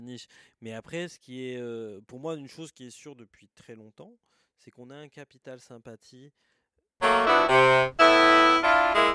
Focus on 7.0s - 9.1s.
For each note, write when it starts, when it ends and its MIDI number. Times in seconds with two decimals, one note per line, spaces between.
7.03 7.25 54
7.03 7.25 57
7.03 7.25 58
7.27 7.44 53
7.27 7.44 59
7.27 7.44 62
7.27 7.44 64
7.27 7.44 66
7.49 7.81 48
8.00 8.56 45
8.00 8.56 59
8.00 8.56 64
8.63 8.92 62
8.63 8.92 64
8.63 8.92 65
8.95 9.09 56
8.95 9.09 58
8.95 9.09 64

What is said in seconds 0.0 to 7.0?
niche. Mais après, ce qui est, pour moi, une chose qui est sûre depuis très longtemps, c'est qu'on a un capital sympathie,